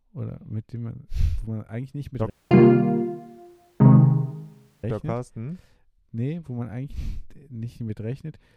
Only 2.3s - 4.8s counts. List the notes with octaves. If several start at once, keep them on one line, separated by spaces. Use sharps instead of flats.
C3 D#3 G3 A#3 F4
C3 D#3 G#3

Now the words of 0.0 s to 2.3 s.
Oder mit dem man, wo man eigentlich nicht mit Dr.